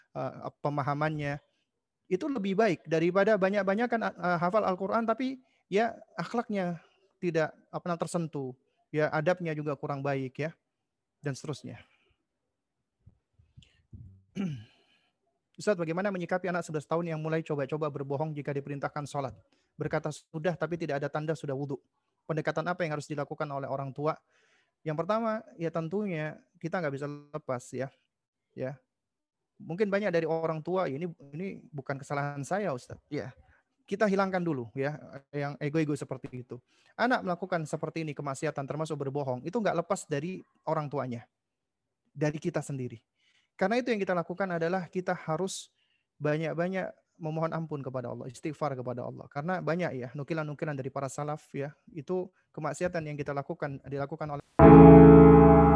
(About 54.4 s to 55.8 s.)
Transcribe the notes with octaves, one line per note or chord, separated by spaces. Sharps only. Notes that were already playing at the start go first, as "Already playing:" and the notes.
D2 C#3 E3 A3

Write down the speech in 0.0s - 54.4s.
uh, pemahamannya. itu lebih baik daripada banyak-banyak kan uh, hafal Al-Qur'an tapi ya akhlaknya tidak apa tersentuh, ya adabnya juga kurang baik ya dan seterusnya. Ustaz, bagaimana menyikapi anak 11 tahun yang mulai coba-coba berbohong jika diperintahkan sholat? Berkata sudah tapi tidak ada tanda sudah wudhu. Pendekatan apa yang harus dilakukan oleh orang tua? Yang pertama, ya tentunya kita nggak bisa lepas ya. Ya, mungkin banyak dari orang tua ini ini bukan kesalahan saya Ustaz. Ya. Kita hilangkan dulu ya yang ego-ego seperti itu. Anak melakukan seperti ini kemaksiatan termasuk berbohong itu nggak lepas dari orang tuanya. Dari kita sendiri. Karena itu yang kita lakukan adalah kita harus banyak-banyak memohon ampun kepada Allah, istighfar kepada Allah. Karena banyak ya nukilan-nukilan dari para salaf ya, itu kemaksiatan yang kita lakukan dilakukan oleh